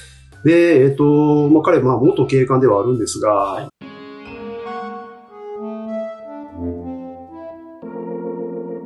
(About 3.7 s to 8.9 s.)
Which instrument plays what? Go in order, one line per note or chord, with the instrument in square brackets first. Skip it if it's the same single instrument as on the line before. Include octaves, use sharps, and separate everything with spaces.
[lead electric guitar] G#3 [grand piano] C#4
[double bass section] A#3 [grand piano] D#7 E7
[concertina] F#5 C#6
[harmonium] G#4
A3
E5
D4
F2
C4
E4
[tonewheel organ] F3 A3 A#3 C4 C#4 A#4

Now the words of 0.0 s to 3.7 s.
で、えっ、と、まあ、彼、まあ、元警官ではあるんですが、はい。